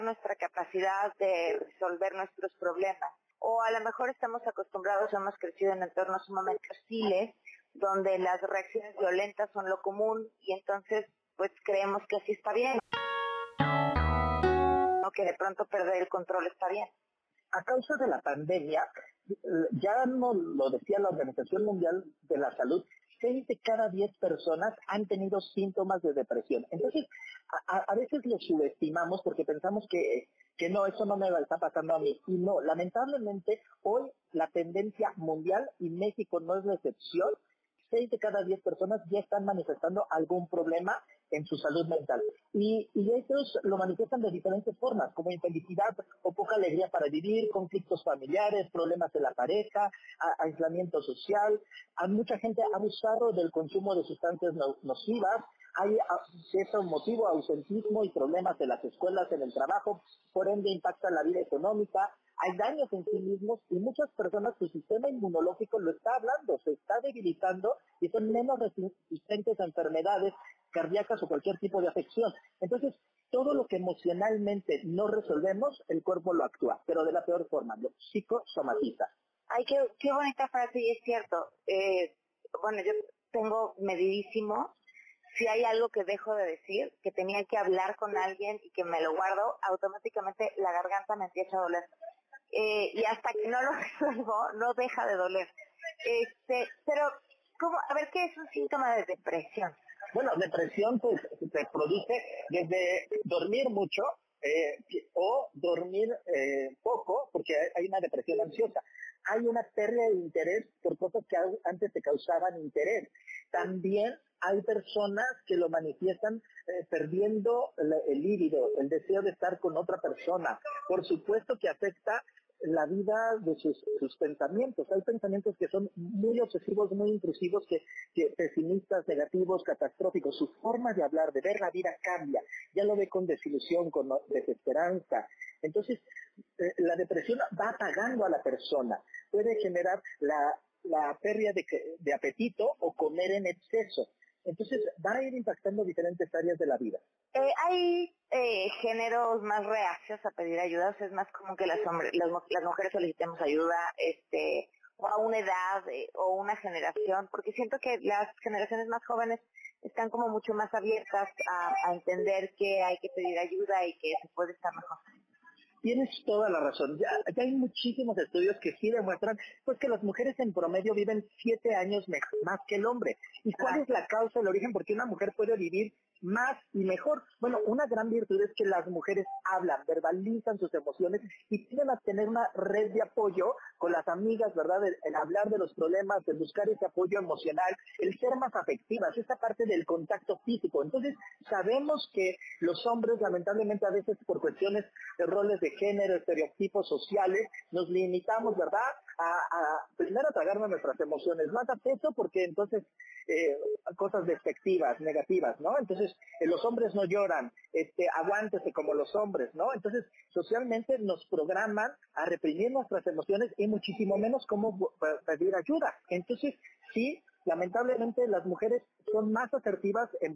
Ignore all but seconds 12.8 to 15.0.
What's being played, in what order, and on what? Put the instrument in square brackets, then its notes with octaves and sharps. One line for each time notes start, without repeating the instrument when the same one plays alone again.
[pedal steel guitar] A#4 C#5
[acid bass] D3 [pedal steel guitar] C#4 D4 E5
[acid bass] D#2 [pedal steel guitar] B3 E5
[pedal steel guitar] C#4 [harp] F#4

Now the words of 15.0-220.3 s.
o que de pronto perder el control está bien. A causa de la pandemia, ya no lo decía la Organización Mundial de la Salud, seis de cada diez personas han tenido síntomas de depresión. Entonces, a, veces lo subestimamos porque pensamos que, que no, eso no me está pasando a mí. Y no, lamentablemente, hoy la tendencia mundial, y México no es la excepción, seis de cada diez personas ya están manifestando algún problema en su salud mental. Y, y ellos lo manifiestan de diferentes formas, como infelicidad o poca alegría para vivir, conflictos familiares, problemas de la pareja, aislamiento social. A mucha gente ha abusado del consumo de sustancias nocivas, hay cierto motivo, ausentismo y problemas en las escuelas, en el trabajo, por ende impacta la vida económica, hay daños en sí mismos y muchas personas su sistema inmunológico lo está hablando, se está debilitando y son menos resistentes a enfermedades cardíacas o cualquier tipo de afección. Entonces, todo lo que emocionalmente no resolvemos, el cuerpo lo actúa, pero de la peor forma, lo psicosomatiza. Ay, qué, qué bonita frase y es cierto. Eh, bueno, yo tengo medidísimo si hay algo que dejo de decir, que tenía que hablar con alguien y que me lo guardo, automáticamente la garganta me empieza a doler. Eh, y hasta que no lo resuelvo, no deja de doler. Este, pero, ¿cómo? a ver, ¿qué es un síntoma de depresión? Bueno, depresión pues, se produce desde dormir mucho eh, o dormir eh, poco, porque hay una depresión ansiosa. Hay una pérdida de interés por cosas que antes te causaban interés. También hay personas que lo manifiestan perdiendo el, el el deseo de estar con otra persona. Por supuesto que afecta la vida de sus, pensamientos. Hay pensamientos que son muy obsesivos, muy intrusivos, que, pesimistas, negativos, catastróficos. Su forma de hablar, de ver la vida cambia. Ya lo ve con desilusión, con desesperanza. Entonces, eh, la depresión va apagando a la persona. Puede generar la, pérdida de, de apetito o comer en exceso. Entonces, va a ir impactando diferentes áreas de la vida. Eh, hay eh, géneros más reacios a pedir ayuda, es más común que las, hombres, las, mujeres solicitemos ayuda, este, o a una edad eh, o una generación, porque siento que las generaciones más jóvenes están como mucho más abiertas a, a entender que hay que pedir ayuda y que se puede estar mejor. Tienes toda la razón. Ya, hay muchísimos estudios que sí demuestran pues que las mujeres en promedio viven siete años más que el hombre. ¿Y cuál es la causa, el origen? Porque una mujer puede vivir más y mejor. Bueno, una gran virtud es que las mujeres hablan, verbalizan sus emociones y tienden a tener una red de apoyo con las amigas, ¿verdad? El, hablar de los problemas, el buscar ese apoyo emocional, el ser más afectivas, esta parte del contacto físico. Entonces, sabemos que los hombres, lamentablemente, a veces por cuestiones de roles de género, estereotipos sociales, nos limitamos, ¿verdad? A, a primero a tragarnos nuestras emociones, más a peso porque entonces eh, cosas despectivas, negativas, ¿no? Entonces, eh, los hombres no lloran, este, aguántese como los hombres, ¿no? Entonces, socialmente nos programan a reprimir nuestras emociones y muchísimo menos cómo pedir ayuda. Entonces, sí, lamentablemente las mujeres son más asertivas en